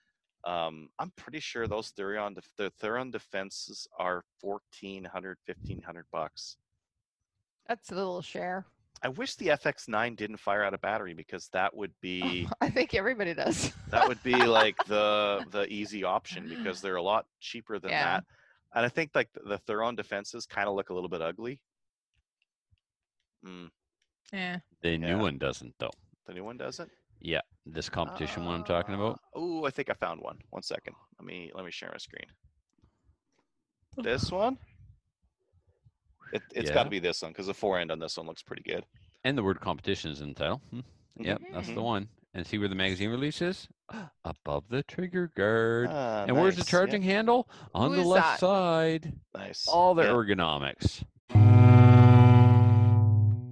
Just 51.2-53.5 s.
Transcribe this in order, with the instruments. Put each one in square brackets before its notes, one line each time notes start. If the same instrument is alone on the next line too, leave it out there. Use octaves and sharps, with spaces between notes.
[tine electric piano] G#2 [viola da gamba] B2